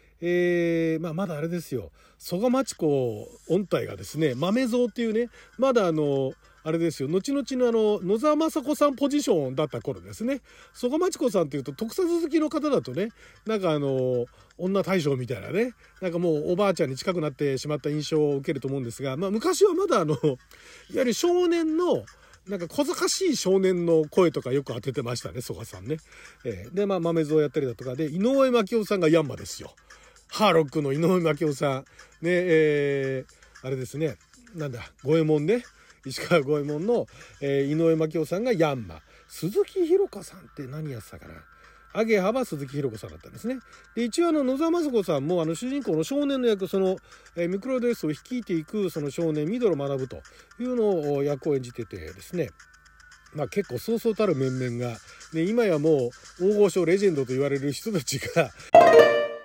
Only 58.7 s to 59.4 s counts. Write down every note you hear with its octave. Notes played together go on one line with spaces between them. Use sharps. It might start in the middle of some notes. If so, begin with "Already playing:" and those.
E5
C5
D#5
A#4
D5